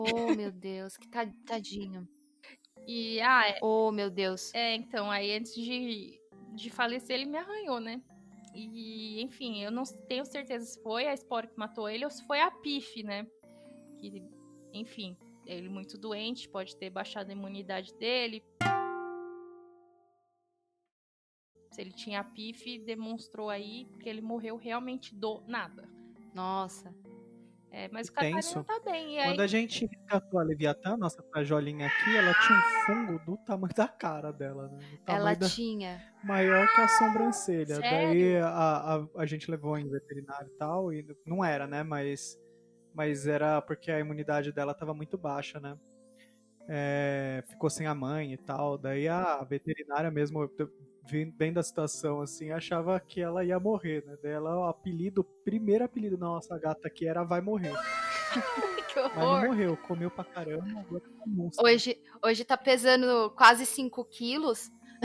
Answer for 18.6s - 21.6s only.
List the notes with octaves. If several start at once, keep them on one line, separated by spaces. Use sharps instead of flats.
F4 G4